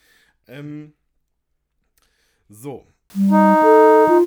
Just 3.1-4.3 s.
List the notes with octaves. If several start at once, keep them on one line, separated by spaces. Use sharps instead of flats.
G3
D#4
A4
F4